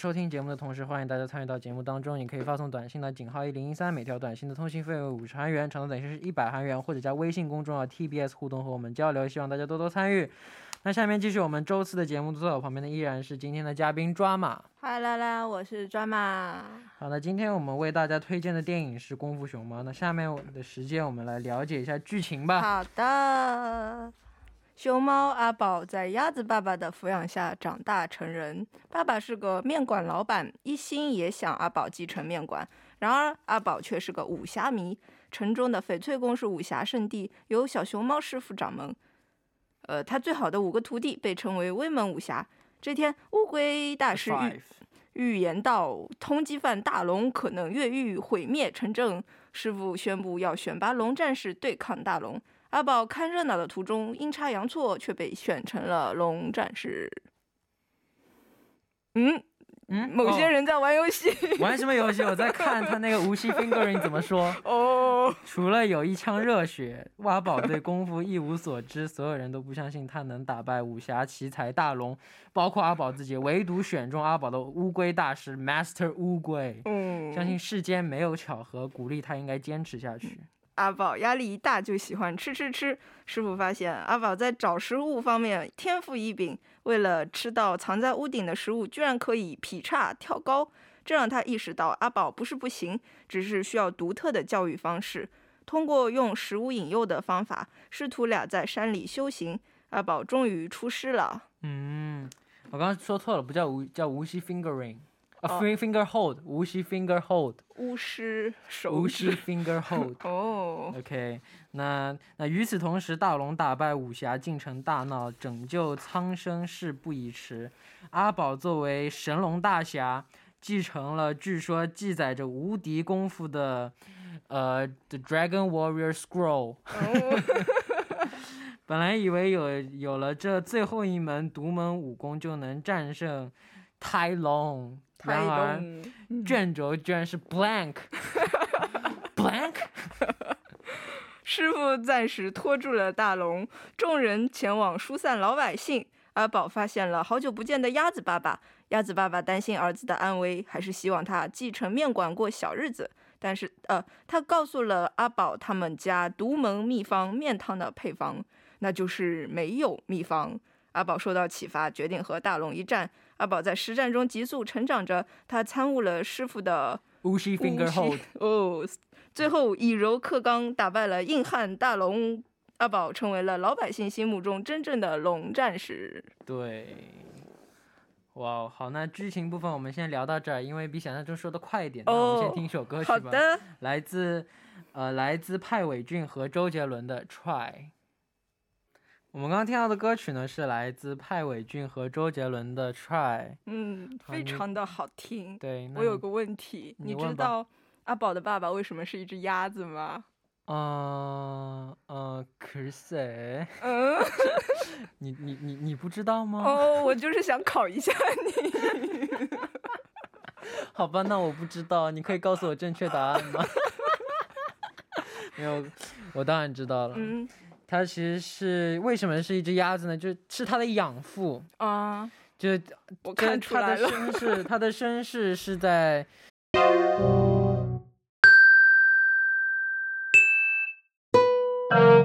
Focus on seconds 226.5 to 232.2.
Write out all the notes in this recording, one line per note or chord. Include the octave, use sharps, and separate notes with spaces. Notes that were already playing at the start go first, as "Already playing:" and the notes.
F4 F#4 C5 D#5
B1 F#2 G3
G6
E7
B4
C#3 E3 F#3 A#3